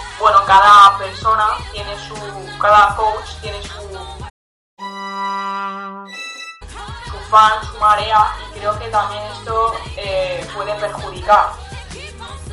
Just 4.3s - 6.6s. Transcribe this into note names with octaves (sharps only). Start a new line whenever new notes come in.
G3 B5
E6 B6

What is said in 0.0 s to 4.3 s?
bueno, cada persona tiene su, cada coach tiene su,